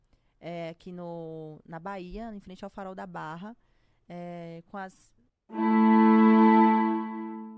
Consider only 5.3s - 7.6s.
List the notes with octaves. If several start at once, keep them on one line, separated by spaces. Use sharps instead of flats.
A3 E4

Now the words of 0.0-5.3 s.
é, aqui no, na Bahia, em frente ao farol da Barra, é, com, as,